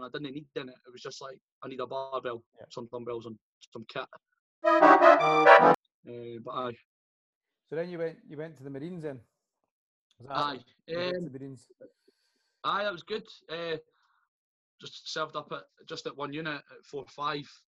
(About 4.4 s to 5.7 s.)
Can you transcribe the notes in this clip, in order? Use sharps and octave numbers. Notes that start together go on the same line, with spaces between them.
E4 D#5
D3 F#3 D#4 E4 F#4 G4
D4 E4 F4 D#5 E5
D#3 D6
A#4 B4 C#5 D5 E5 G5
D3 E3 F3 G3 B3